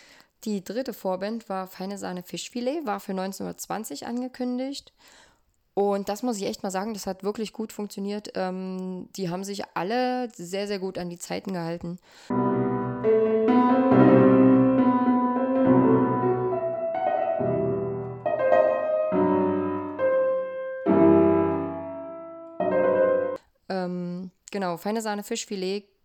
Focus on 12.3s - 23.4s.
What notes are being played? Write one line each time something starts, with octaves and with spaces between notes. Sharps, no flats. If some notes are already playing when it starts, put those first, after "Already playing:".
Already playing: C2 B2 G3 B3
A3
A3
B3
C4
C2 B2 G3 C4
D#4
C4
B3
B3
C4
C4
C2 B2 F#3 B3
A3
B3
F#4
E5
E5
F#5
D#5
E5
E2 B2 G3
D#5
C5
D#5
G2 F#3
C5
F#2 E3 G3 E4
G2 F#3 D#5
C5
B4
C5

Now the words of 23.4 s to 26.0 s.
Ähm, genau, Feine Sahne Fischfilet